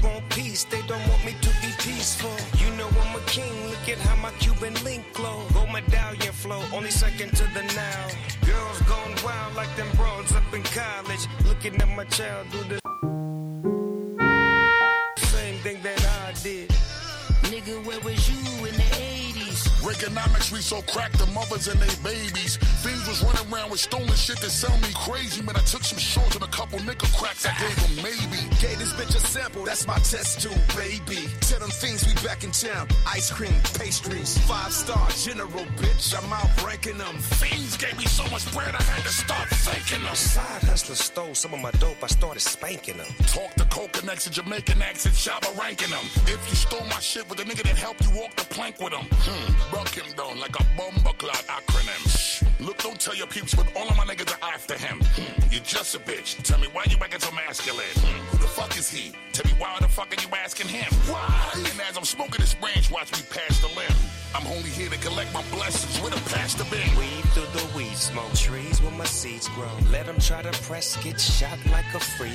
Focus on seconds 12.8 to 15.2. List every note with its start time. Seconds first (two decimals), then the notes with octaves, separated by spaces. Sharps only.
12.85 D6
13.02 D#3
13.63 F#3 G#3
14.20 C#2 F#2 G#3 A#4
14.81 G5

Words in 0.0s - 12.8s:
want peace, they don't want me to be peaceful. You know I'm a king, look at how my Cuban link glow. Gold medallion flow, only second to the now. Girls gone wild like them broads up in college. Looking at my child do the